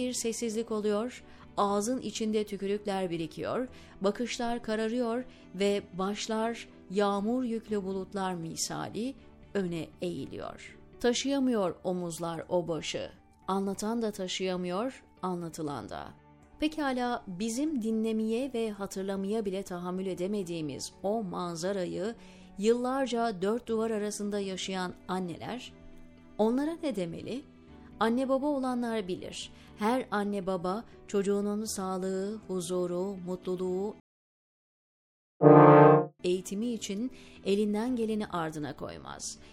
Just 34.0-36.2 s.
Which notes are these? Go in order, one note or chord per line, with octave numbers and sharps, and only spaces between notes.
D3 D#3 F3